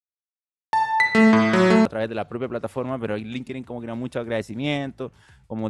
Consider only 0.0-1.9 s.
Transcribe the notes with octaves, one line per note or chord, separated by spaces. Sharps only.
A5
B6
A3
A2
F#3
A3